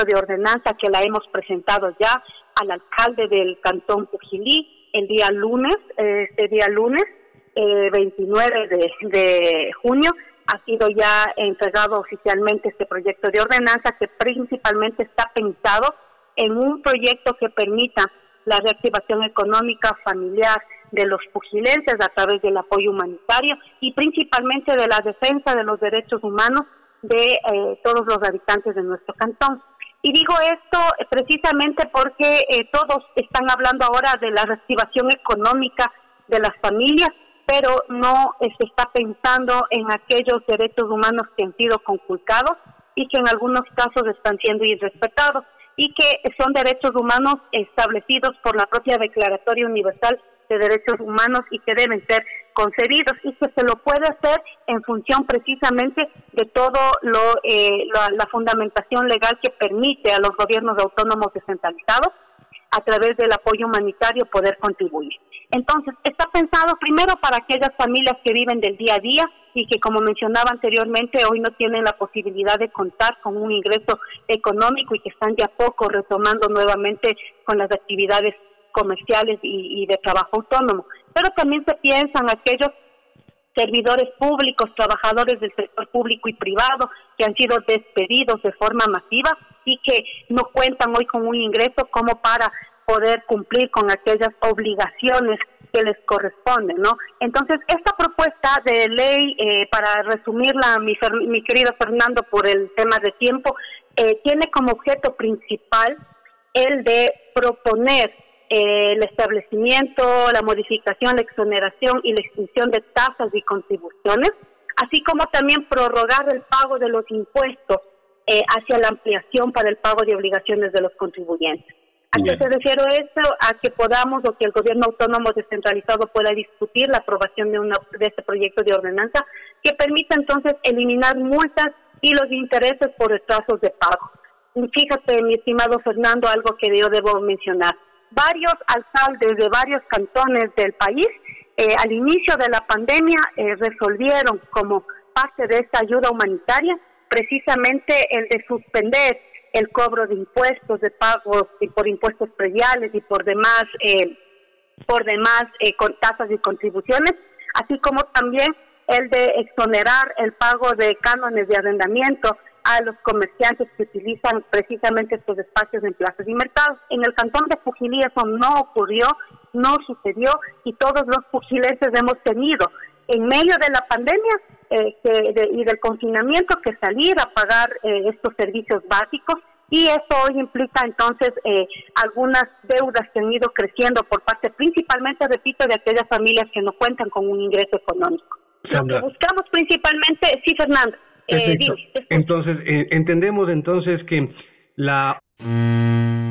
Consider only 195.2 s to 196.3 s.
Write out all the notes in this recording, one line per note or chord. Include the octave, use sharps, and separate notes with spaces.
A#2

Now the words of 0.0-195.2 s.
de ordenanza que la hemos presentado ya al alcalde del Cantón Pujilí el día lunes, este día lunes, 29 eh, de, junio, ha sido ya entregado oficialmente este proyecto de ordenanza que principalmente está pensado en un proyecto que permita la reactivación económica familiar de los pugilenses a través del apoyo humanitario y principalmente de la defensa de los derechos humanos de eh, todos los habitantes de nuestro cantón. Y digo esto eh, precisamente porque eh, todos están hablando ahora de la reactivación económica de las familias, pero no se está pensando en aquellos derechos humanos que han sido conculcados y que en algunos casos están siendo irrespetados y que son derechos humanos establecidos por la propia Declaratoria Universal de derechos humanos y que deben ser concedidos y que se lo puede hacer en función precisamente de todo lo eh, la, fundamentación legal que permite a los gobiernos autónomos descentralizados a través del apoyo humanitario poder contribuir. Entonces, está pensado primero para aquellas familias que viven del día a día y que, como mencionaba anteriormente, hoy no tienen la posibilidad de contar con un ingreso económico y que están de a poco retomando nuevamente con las actividades comerciales y, de trabajo autónomo. Pero también se piensan aquellos servidores públicos, trabajadores del sector público y privado que han sido despedidos de forma masiva y que no cuentan hoy con un ingreso como para poder cumplir con aquellas obligaciones que les corresponden, ¿no? Entonces, esta propuesta de ley, eh, para resumirla, mi, mi querido Fernando, por el tema de tiempo, eh, tiene como objeto principal el de proponer el establecimiento, la modificación, la exoneración y la extinción de tasas y contribuciones, así como también prorrogar el pago de los impuestos eh, hacia la ampliación para el pago de obligaciones de los contribuyentes. ¿A qué se refiere esto? A que podamos o que el gobierno autónomo descentralizado pueda discutir la aprobación de, una, de este proyecto de ordenanza que permita entonces eliminar multas y los intereses por retrasos de pago. Fíjate, mi estimado Fernando, algo que yo debo mencionar varios alcaldes de varios cantones del país eh, al inicio de la pandemia eh, resolvieron como parte de esta ayuda humanitaria precisamente el de suspender el cobro de impuestos, de pagos y por impuestos prediales y por demás, eh, por demás con tasas y contribuciones, así como también el de exonerar el pago de cánones de arrendamiento a los comerciantes que utilizan precisamente estos espacios en plazas y mercados. En el cantón de Fujilí eso no ocurrió, no sucedió y todos los fujilenses hemos tenido en medio de la pandemia eh, y del confinamiento que salir a pagar eh, estos servicios básicos y eso hoy implica entonces eh, algunas deudas que han ido creciendo por parte principalmente, repito, de aquellas familias que no cuentan con un ingreso económico. Lo que buscamos principalmente, sí, Fernando. Eh, entonces, eh, entendemos entonces que la